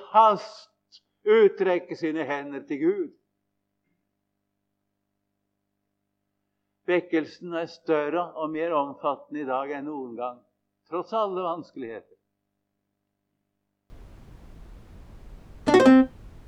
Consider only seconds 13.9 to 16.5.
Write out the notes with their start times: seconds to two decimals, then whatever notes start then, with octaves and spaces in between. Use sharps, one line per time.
15.68 D4
15.74 F#4
15.80 C5
15.86 C4